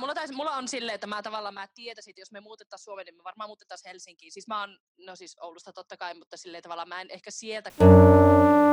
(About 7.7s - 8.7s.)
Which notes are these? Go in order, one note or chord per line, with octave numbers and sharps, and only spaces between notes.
F#2 D4